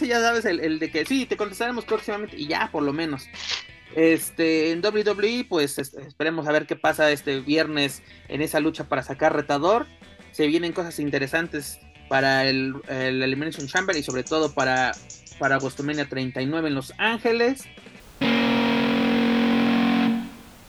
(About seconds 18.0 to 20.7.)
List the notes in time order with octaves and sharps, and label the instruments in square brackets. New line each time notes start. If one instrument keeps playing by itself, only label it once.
[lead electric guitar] A#3 C#4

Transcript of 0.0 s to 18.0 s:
Si ya sabes, el, de que sí, te contestaremos próximamente y ya, por lo menos. Este, en WWE, pues esperemos a ver qué pasa este viernes en esa lucha para sacar retador. Se vienen cosas interesantes para el, el Elimination Chamber y sobre todo para, para 39 en Los Ángeles.